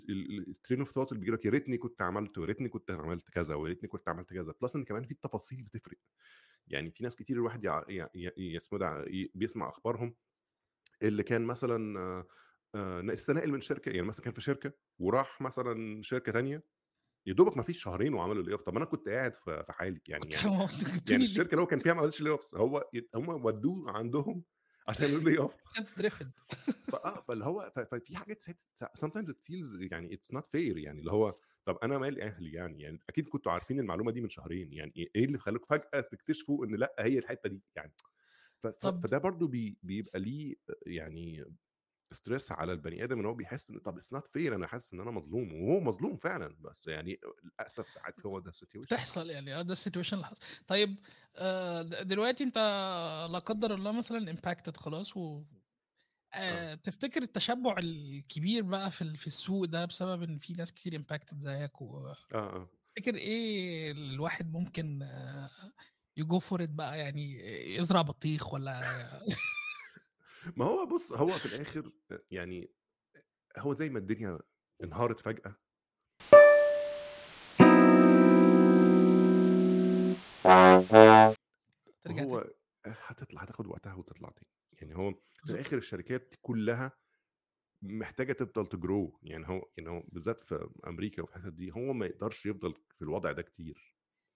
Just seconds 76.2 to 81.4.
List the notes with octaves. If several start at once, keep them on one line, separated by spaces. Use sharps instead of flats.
D5
F#3 B3 C4 D#4 E4
F#2
A2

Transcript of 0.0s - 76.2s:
ال train of thought اللي بيجي لك يا ريتني كنت عملت ويا ريتني كنت عملت كذا ويا ريتني كنت عملت كذا. plus إن كمان في التفاصيل بتفرق. يعني في ناس كتير الواحد يع... ي... ي... اسمه ده ي- بيسمع أخبارهم اللي كان مثلا آه، لسه ناقل من شركة يعني مثلا كان في شركة وراح مثلا شركة تانية يا دوبك ما فيش شهرين وعملوا lay off طب أنا كنت قاعد في حالي. يعني يعني يعني؟ الشركة اللي هو كان فيها ما عملتش layoffs هو هم ودوه عندهم عشان يقولوا lay off فآه فاللي هو ففي حاجات sometimes it feels يعني it's not fair. يعني اللي هو طب أنا مالي أهلي يعني؟ يعني أكيد كنتوا عارفين المعلومة دي من شهرين. يعني إيه إيه اللي خلاكم فجأة تكتشفوا إن لأ هي الحتة دي؟ يعني فده برضو بي بيبقى ليه يعني stress على البني آدم إن هو بيحس إن طب it's not fair أنا حاسس إن أنا مظلوم وهو مظلوم فعلا بس يعني للأسف ساعات هو ده ال situation تحصل يعني آه ده ال situation اللي حصل. طيب آه، دلوقتي أنت لا قدر الله مثلا impacted خلاص و آه، تفتكر التشبع الكبير بقى في في السوق ده بسبب إن في ناس كتير impacted زيك وتفتكر آه آه. إيه الواحد ممكن ي go for بقى؟ يعني يزرع بطيخ ولا ما هو بص هو في الآخر يعني هو زي ما الدنيا انهارت فجأة